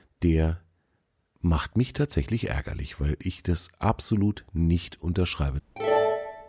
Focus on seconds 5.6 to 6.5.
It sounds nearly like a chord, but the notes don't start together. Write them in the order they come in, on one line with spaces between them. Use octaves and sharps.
G5 A4 E5 D5 A5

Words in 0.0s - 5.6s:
der macht mich tatsächlich ärgerlich, weil ich das absolut nicht unterschreibe.